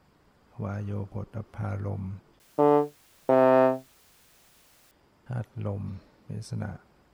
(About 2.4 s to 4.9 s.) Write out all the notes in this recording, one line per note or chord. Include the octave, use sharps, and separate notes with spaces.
D3
C3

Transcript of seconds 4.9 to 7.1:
ธาตุลมมีลักษณะ